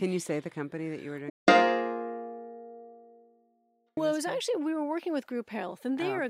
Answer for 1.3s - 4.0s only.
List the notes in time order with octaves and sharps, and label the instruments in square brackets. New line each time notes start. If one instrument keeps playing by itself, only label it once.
[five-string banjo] A#3 F4 G#4 A#4 C5